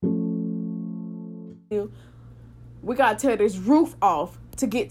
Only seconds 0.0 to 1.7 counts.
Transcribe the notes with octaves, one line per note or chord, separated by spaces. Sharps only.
F3 A3 C#4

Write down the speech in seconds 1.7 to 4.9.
you we got to tear this roof off to get